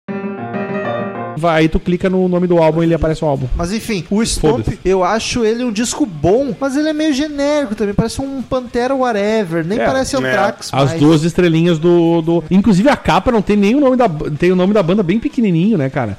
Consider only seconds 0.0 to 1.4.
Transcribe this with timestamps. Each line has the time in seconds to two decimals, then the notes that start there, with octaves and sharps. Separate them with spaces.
0.08 G3
0.23 G3
0.38 A#2
0.54 G3 D#5
0.69 G3 D#5
0.84 A#2 D5
0.94 G3 D#5
1.15 A#2 C5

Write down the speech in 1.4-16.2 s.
vai, aí tu clica no nome do álbum e ele aparece o álbum. Mas enfim, o Stomp, Foda-se. eu acho ele um disco bom, mas ele é meio genérico também. Parece um Pantera Whatever, nem É, parece Anthrax. As mais. duas estrelinhas do, do. Inclusive a capa não tem nem o nome da. Tem o nome da banda bem pequenininho, né, cara?